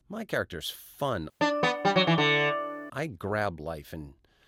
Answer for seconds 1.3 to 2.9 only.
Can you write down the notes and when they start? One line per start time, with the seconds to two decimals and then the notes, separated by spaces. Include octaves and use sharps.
1.41 D4
1.63 B3
1.85 G3
1.96 F#3
2.07 E3
2.18 D3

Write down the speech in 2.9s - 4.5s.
I grab life and